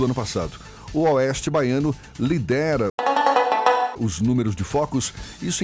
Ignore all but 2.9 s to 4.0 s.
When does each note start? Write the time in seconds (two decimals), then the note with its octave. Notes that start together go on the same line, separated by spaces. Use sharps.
2.99 B3
3.06 C#4
3.16 D4
3.26 C#4
3.36 B3
3.52 A3
3.66 B3